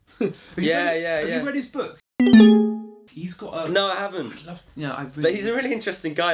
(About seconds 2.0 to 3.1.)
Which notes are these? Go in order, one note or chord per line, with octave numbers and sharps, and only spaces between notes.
B3
G4
A3
G#4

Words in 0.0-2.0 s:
Yeah, read- yeah, Have yeah. you read his book?